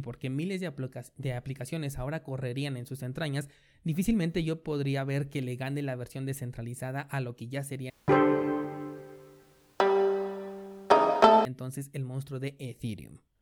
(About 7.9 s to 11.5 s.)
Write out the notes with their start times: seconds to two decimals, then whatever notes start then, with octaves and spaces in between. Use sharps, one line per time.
8.08 D3 G4 A4 C5
9.80 G3
10.90 C#3 E3 D#4
11.22 A3 A4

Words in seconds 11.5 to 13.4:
entonces el monstruo de Ethereum.